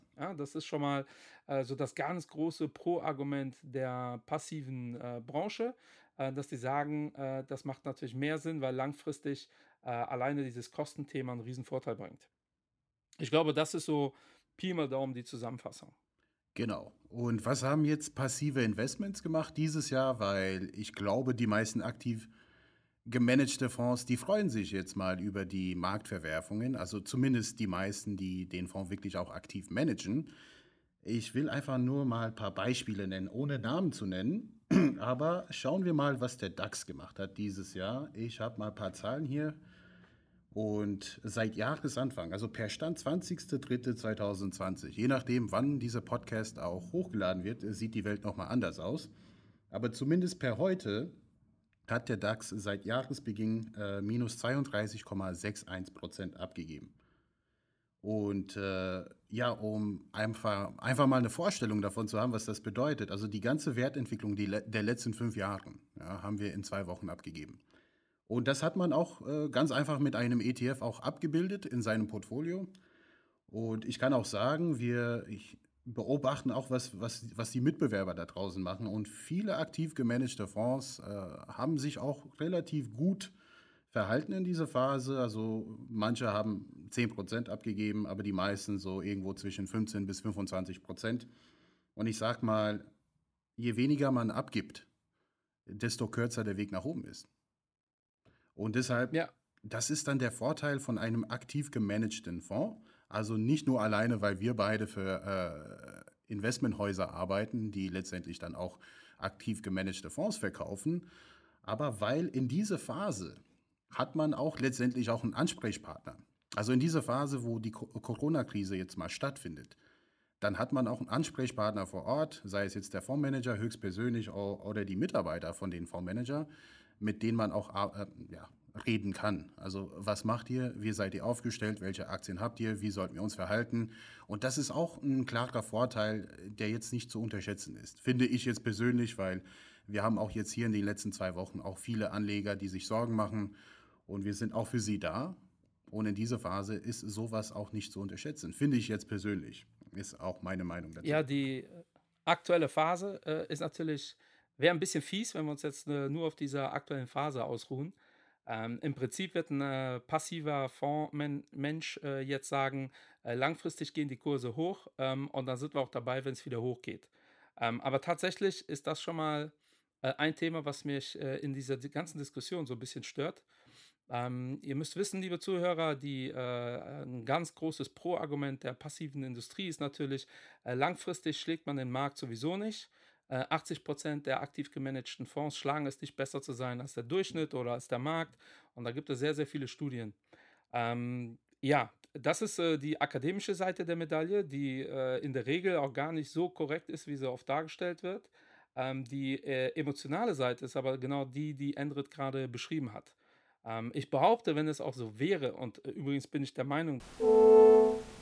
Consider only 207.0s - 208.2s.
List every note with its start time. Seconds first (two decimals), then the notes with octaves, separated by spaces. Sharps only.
207.21 A3 B3 A4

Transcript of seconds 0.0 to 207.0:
Ja. ja. das ist schon mal äh, so das ganz große Pro-Argument der passiven äh, Branche, äh, dass die sagen, das macht natürlich mehr Sinn, weil langfristig alleine dieses Kostenthema einen riesen Vorteil bringt. Ich glaube, das ist so Pi mal Daumen die Zusammenfassung. Genau. Und was haben jetzt passive Investments gemacht dieses Jahr? Weil ich glaube, die meisten aktiv gemanagte Fonds, die freuen sich jetzt mal über die Marktverwerfungen. Also zumindest die meisten, die den Fonds wirklich auch aktiv managen. Ich will einfach nur mal ein paar Beispiele nennen, ohne Namen zu nennen. Aber schauen wir mal, was der DAX gemacht hat dieses Jahr. Ich habe mal ein paar Zahlen hier. Und seit Jahresanfang, also per Stand 20.03.2020, je nachdem, wann dieser Podcast auch hochgeladen wird, sieht die Welt nochmal anders aus. Aber zumindest per heute hat der DAX seit Jahresbeginn äh, minus 32,61 Prozent abgegeben. Und äh, ja, um einfach, einfach mal eine Vorstellung davon zu haben, was das bedeutet. Also die ganze Wertentwicklung der letzten fünf Jahre ja, haben wir in zwei Wochen abgegeben. Und das hat man auch äh, ganz einfach mit einem ETF auch abgebildet in seinem Portfolio. Und ich kann auch sagen, wir beobachten auch, was, was, was die Mitbewerber da draußen machen. Und viele aktiv gemanagte Fonds äh, haben sich auch relativ gut verhalten in dieser Phase. Also manche haben 10% abgegeben, aber die meisten so irgendwo zwischen 15 bis 25 Prozent. Und ich sag mal, je weniger man abgibt, desto kürzer der Weg nach oben ist. Und deshalb, ja. das ist dann der Vorteil von einem aktiv gemanagten Fonds. Also nicht nur alleine, weil wir beide für äh, Investmenthäuser arbeiten, die letztendlich dann auch aktiv gemanagte Fonds verkaufen, aber weil in dieser Phase hat man auch letztendlich auch einen Ansprechpartner. Also in dieser Phase, wo die Corona-Krise jetzt mal stattfindet, dann hat man auch einen Ansprechpartner vor Ort, sei es jetzt der Fondsmanager höchstpersönlich oder die Mitarbeiter von den Fondsmanager, mit denen man auch äh, ja, reden kann. Also was macht ihr? Wie seid ihr aufgestellt? Welche Aktien habt ihr? Wie sollten wir uns verhalten? Und das ist auch ein klarer Vorteil, der jetzt nicht zu unterschätzen ist. Finde ich jetzt persönlich, weil wir haben auch jetzt hier in den letzten zwei Wochen auch viele Anleger, die sich Sorgen machen. Und wir sind auch für sie da. Und in dieser Phase ist sowas auch nicht zu unterschätzen. Finde ich jetzt persönlich. Ist auch meine Meinung dazu. Ja, die aktuelle Phase äh, ist natürlich Wäre ein bisschen fies, wenn wir uns jetzt äh, nur auf dieser aktuellen Phase ausruhen. Ähm, Im Prinzip wird ein äh, passiver Fondsmensch äh, jetzt sagen, äh, langfristig gehen die Kurse hoch ähm, und dann sind wir auch dabei, wenn es wieder hochgeht. Ähm, aber tatsächlich ist das schon mal äh, ein Thema, was mich äh, in dieser ganzen Diskussion so ein bisschen stört. Ähm, ihr müsst wissen, liebe Zuhörer, die, ein ganz großes Pro-Argument der passiven Industrie ist natürlich, langfristig schlägt man den Markt sowieso nicht. 80 äh, Prozent der aktiv gemanagten Fonds schlagen es nicht besser zu sein als der Durchschnitt oder als der Markt. Und da gibt es sehr, sehr viele Studien. Ähm, ja, das ist äh, die akademische Seite der Medaille, die äh, in der Regel auch gar nicht so korrekt ist, wie sie oft dargestellt wird. Ähm, die äh, emotionale Seite ist aber genau die, die Endrit gerade beschrieben hat. Ähm, ich behaupte, wenn es auch so wäre, und äh, übrigens bin ich der Meinung,